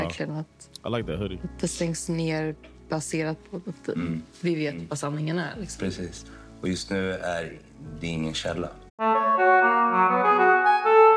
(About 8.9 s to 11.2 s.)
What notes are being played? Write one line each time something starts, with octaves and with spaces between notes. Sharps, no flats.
A3
C#5
F#4
A#3
F#3
B3
G#4
F#4
G#5
A4